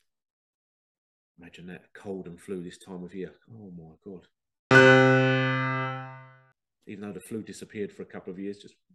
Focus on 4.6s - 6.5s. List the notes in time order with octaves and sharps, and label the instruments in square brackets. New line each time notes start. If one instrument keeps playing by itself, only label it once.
[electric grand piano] C3 F#6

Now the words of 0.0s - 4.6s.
Imagine that cold and flu this time of year. Oh my God.